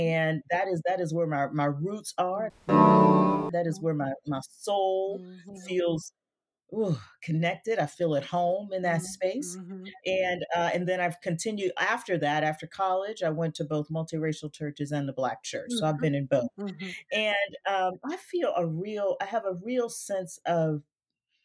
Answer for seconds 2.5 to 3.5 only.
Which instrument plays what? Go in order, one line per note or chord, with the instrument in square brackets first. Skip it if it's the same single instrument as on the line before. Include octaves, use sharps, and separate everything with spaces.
[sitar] G2 [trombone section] D#3 F#3 A3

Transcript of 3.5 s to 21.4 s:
That is where my, my soul mm-hmm. feels ooh, connected. I feel at home in that mm-hmm. space. Mm-hmm. And uh, and then I've continued after that. After college, I went to both multiracial churches and the black church. So I've been in both. Mm-hmm. And um, I feel a real. I have a real sense of.